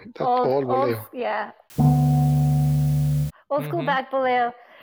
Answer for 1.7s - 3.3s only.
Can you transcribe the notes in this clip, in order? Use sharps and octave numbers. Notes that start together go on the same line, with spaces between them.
D2 D3 A3 B3